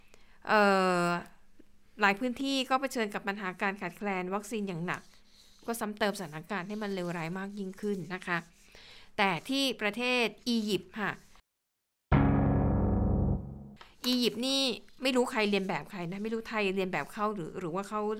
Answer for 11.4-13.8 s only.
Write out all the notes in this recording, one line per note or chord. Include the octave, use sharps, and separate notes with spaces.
F#1 C#2 G#2 C#4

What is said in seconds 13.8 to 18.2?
อียิปต์นี่ไม่รู้ใครเรียนแบบใครนะไม่รู้ไทยเรียนแบบเขาหรือหรือว่าเขา